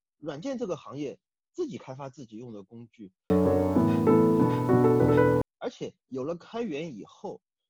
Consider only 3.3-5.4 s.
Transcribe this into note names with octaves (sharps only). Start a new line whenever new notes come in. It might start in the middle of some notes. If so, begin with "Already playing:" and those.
Already playing: F#2 F#3 D4 A4
F#2 F#3 D4
A2 E3 B3
A2 E3 B3 A4
B2 B3 D4
B2 B3 D4 F#4
A4
E2 B2 B3 D4 B4
A4
B4